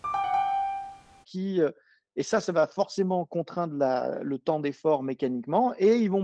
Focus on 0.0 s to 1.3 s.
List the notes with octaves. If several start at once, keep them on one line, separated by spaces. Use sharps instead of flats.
D6
G5
F#5
G5